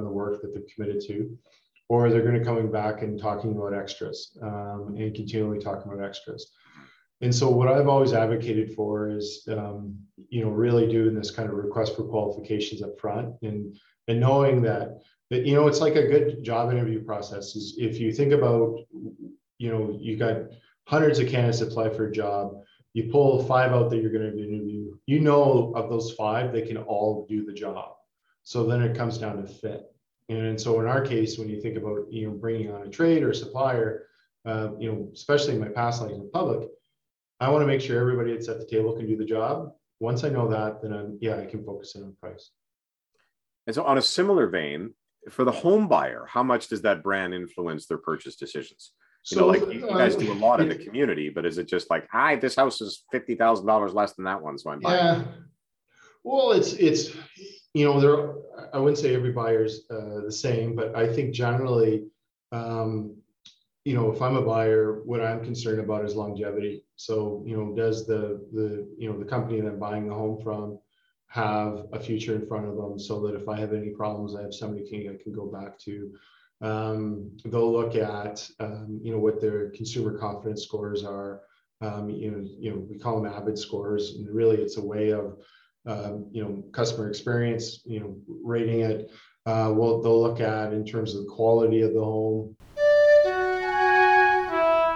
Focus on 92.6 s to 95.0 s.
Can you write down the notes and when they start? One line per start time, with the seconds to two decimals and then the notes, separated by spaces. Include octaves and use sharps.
92.76 D5
93.24 F#4
93.63 G#5
94.50 E4